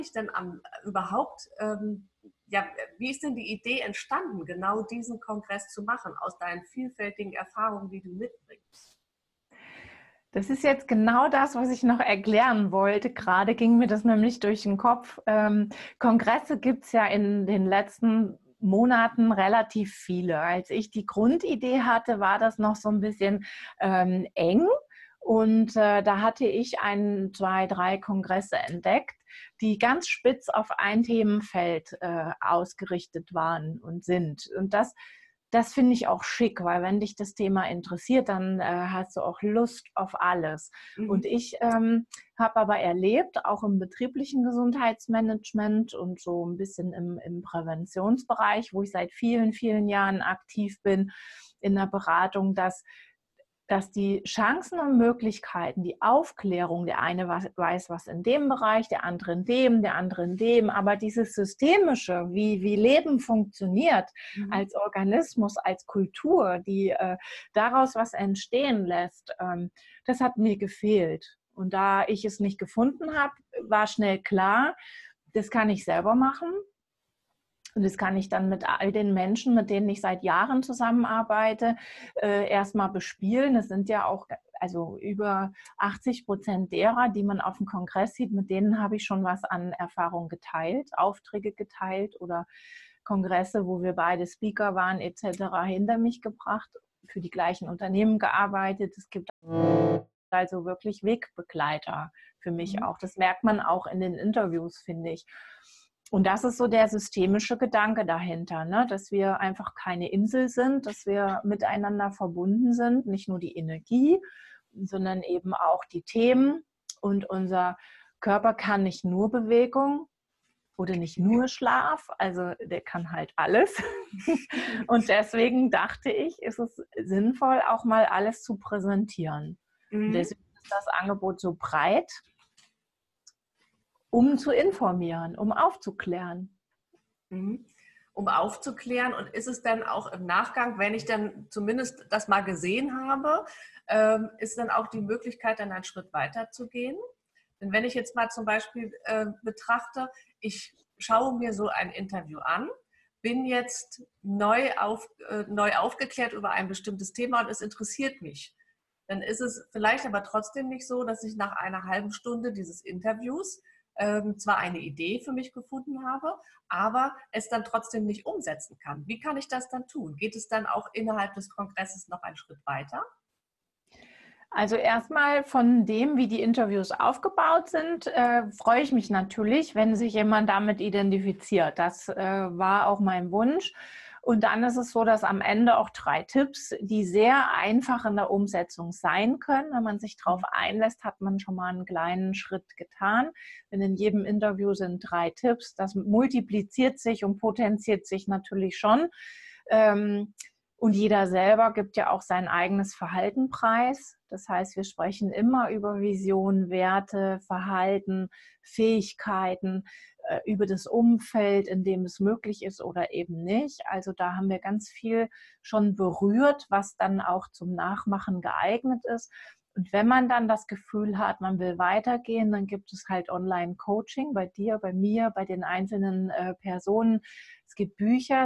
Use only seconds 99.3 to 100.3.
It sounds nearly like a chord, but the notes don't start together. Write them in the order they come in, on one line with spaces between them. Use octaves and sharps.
E3 A2 D3 F3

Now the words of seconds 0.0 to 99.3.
dich denn am, überhaupt, ähm, ja, wie ist denn die Idee entstanden, genau diesen Kongress zu machen, aus deinen vielfältigen Erfahrungen, die du mitbringst? Das ist jetzt genau das, was ich noch erklären wollte. Gerade ging mir das nämlich durch den Kopf. Ähm, Kongresse gibt es ja in den letzten Monaten relativ viele. Als ich die Grundidee hatte, war das noch so ein bisschen ähm, eng. Und äh, da hatte ich ein, zwei, drei Kongresse entdeckt, die ganz spitz auf ein Themenfeld äh, ausgerichtet waren und sind. Und das das finde ich auch schick, weil wenn dich das Thema interessiert, dann äh, hast du auch Lust auf alles. Mhm. Und ich ähm, habe aber erlebt, auch im betrieblichen Gesundheitsmanagement und so ein bisschen im, im Präventionsbereich, wo ich seit vielen, vielen Jahren aktiv bin in der Beratung, dass dass die Chancen und Möglichkeiten, die Aufklärung, der eine weiß was in dem Bereich, der andere in dem, der andere in dem, aber dieses Systemische, wie, wie Leben funktioniert mhm. als Organismus, als Kultur, die äh, daraus was entstehen lässt, ähm, das hat mir gefehlt. Und da ich es nicht gefunden habe, war schnell klar, das kann ich selber machen. Und das kann ich dann mit all den Menschen, mit denen ich seit Jahren zusammenarbeite, äh, erstmal bespielen. Es sind ja auch also über 80 Prozent derer, die man auf dem Kongress sieht, mit denen habe ich schon was an Erfahrung geteilt, Aufträge geteilt oder Kongresse, wo wir beide Speaker waren etc. hinter mich gebracht, für die gleichen Unternehmen gearbeitet. Es gibt